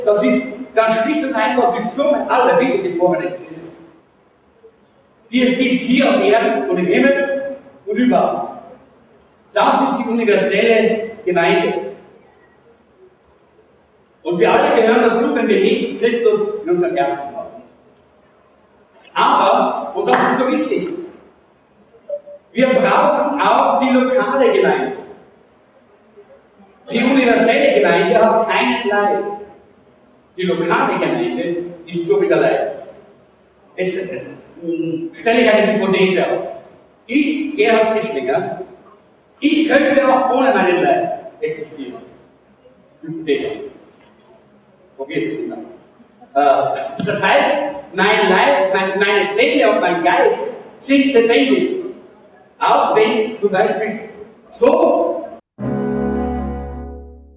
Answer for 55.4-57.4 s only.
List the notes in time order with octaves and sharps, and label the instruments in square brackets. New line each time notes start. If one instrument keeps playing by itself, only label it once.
[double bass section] C#2 G#3 B3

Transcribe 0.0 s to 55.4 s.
das ist ganz schlicht und einfach die Summe aller wiedergeborenen Christen, die es gibt hier auf Erden und im Himmel und überall. Das ist die universelle Gemeinde. Und wir alle gehören dazu, wenn wir Jesus Christus in unserem Herzen haben. Aber, und das ist so wichtig, wir brauchen auch die lokale Gemeinde. Die universelle Gemeinde hat keinen Leib. Die lokale Gemeinde ist so wie der Leib. Jetzt, jetzt stelle ich eine Hypothese auf. Ich, Gerhard Kisslinger, ich könnte auch ohne meinen Leib existieren. Hypothetisch. Probier es aus. Äh, das heißt, mein Leib, mein, meine Seele und mein Geist sind lebendig. Auch wenn zum Beispiel so